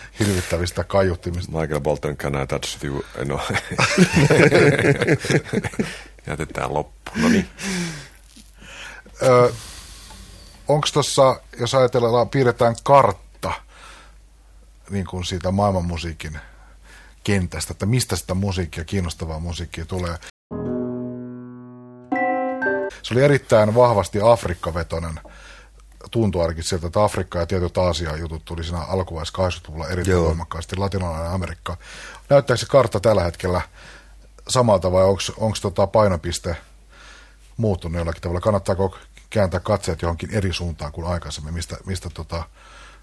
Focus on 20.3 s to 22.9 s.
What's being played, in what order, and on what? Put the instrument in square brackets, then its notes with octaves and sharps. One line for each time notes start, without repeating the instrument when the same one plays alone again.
[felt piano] E1 G#3
B2
[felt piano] C4 [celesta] F#5 B6
[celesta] G4 G6 [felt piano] D5 A5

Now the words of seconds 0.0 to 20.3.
hirvittävistä kaiuttimista. Michael Bolton, can I touch you? No. Jätetään loppu. No niin onko tuossa, jos ajatellaan, piirretään kartta niin kuin siitä maailmanmusiikin kentästä, että mistä sitä musiikkia, kiinnostavaa musiikkia tulee.